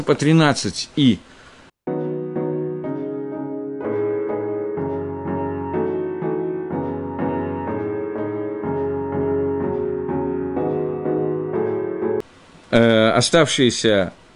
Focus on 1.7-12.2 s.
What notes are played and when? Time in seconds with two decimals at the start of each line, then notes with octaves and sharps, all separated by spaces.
1.87 D#3 F#3 B3
2.36 D#3 F#3 B3
2.84 C#3 G#3 D#4
3.32 C#3 G#3 D#4
3.81 A2 G#3 D#4 G#4 B4
4.29 A2 G#3 D#4 G#4 B4
4.77 F#2 C#3 E3
5.25 F#2 C#3 E3
5.73 E3 A3 D#4 F#4
6.22 E3 A3 D#4 F#4
6.70 F#2 C#3 E3 B3
7.19 F#2 C#3 E3 B3
7.67 A2 G#3 D#4
8.15 A2 G#3 D#4
8.63 F#2 C#3 E3 G#3
9.12 F#2 C#3 E3 G#3
9.60 E2 C#3 F#3
10.08 E2 C#3 F#3
10.56 G#2 D#3 G#3 B3 F#4
11.05 G#2 D#3 G#3 B3 F#4
11.53 A2 F#3 A3 E4 G#4
12.01 A2 F#3 A3 E4 G#4